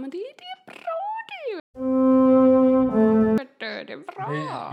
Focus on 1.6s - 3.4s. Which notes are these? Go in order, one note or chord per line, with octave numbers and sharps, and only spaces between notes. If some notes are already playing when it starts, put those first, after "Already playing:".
C4
A3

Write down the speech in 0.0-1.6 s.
men det, det är bra det